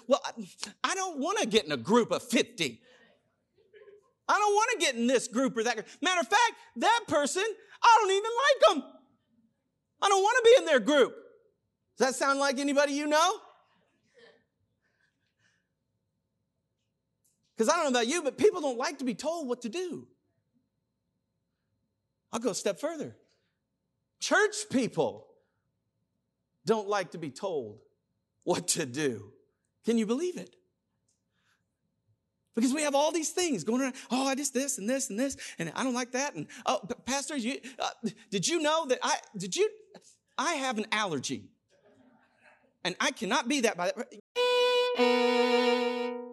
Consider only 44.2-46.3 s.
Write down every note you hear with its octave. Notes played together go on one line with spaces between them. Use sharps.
B4
B3 A#4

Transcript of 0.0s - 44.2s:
Well, I don't want to get in a group of 50. I don't want to get in this group or that group. Matter of fact, that person, I don't even like them. I don't want to be in their group. Does that sound like anybody you know? Because I don't know about you, but people don't like to be told what to do. I'll go a step further. Church people don't like to be told what to do. Can you believe it? Because we have all these things going on. Oh, I just this and this and this, and I don't like that. And oh, pastor, you uh, did you know that I did you? I have an allergy, and I cannot be that by that.